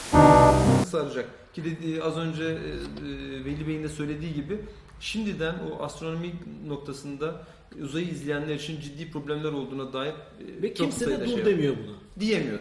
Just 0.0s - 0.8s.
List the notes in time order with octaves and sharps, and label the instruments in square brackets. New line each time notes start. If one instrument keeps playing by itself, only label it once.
[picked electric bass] E1 D#2 D3 [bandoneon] B2 D4 D#4
[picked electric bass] C2
[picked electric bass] G2 C3 [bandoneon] A#3